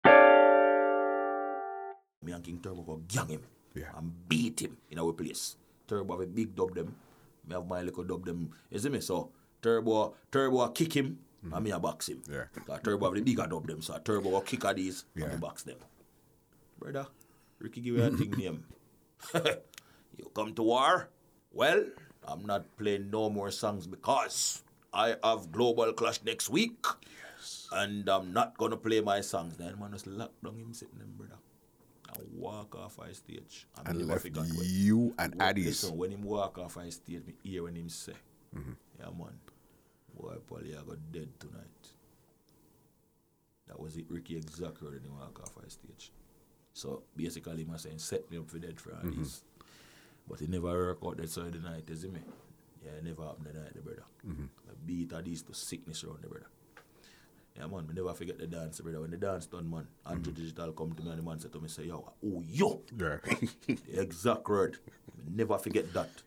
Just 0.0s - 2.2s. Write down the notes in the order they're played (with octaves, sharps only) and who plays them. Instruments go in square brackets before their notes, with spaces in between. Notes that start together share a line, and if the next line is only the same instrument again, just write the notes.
[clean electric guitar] D4 C#5 D5 [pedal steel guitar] G4 A4 F5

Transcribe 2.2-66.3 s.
Me and King Turbo go gang him Yeah. and beat him in our place. Turbo have a big dub them. Me have my little dub them. You see me? So Turbo, Turbo kick him and me a box him. Yeah. Cause Turbo have the bigger dub them. So Turbo go kick at these Yeah. and me box them. Brother, Ricky give you a thing name. you come to war? Well, I'm not playing no more songs because I have Global Clash next week. And I'm not gonna play my songs. Then man just lock down him sitting there, brother. And walk off our stage. And, And left you and when- Addies. Listen, when him walk off our stage, me hear when him say, mm-hmm. Yeah man, boy Polly I got dead tonight. That was it, Ricky exactly when he walk off our stage. So basically was saying set me up for dead for mm-hmm. this. But it never work out that side of the night, you see me? Yeah, it never happened that night, the brother. Mm-hmm. I beat all these to sickness around the brother. Yeah, man, me never forget the dance, brother. When the dance done, man, Andrew mm-hmm. Digital come to me and the man said to me, say, yo, oh, yo. Yeah. The exact word. Me never forget that.